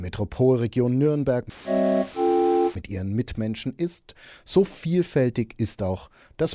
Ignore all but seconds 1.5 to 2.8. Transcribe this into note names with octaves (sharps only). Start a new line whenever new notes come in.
G3 C4 F#4 C#5 D#5 E5
C#4 F4 A4 G5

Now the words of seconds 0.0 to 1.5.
Metropolregion Nürnberg